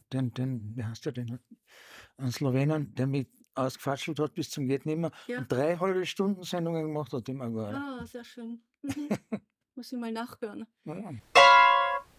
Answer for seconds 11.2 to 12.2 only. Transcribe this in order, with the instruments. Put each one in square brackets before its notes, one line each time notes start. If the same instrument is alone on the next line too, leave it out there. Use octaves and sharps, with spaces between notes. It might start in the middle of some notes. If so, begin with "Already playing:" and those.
[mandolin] C5 C#5 F5 B5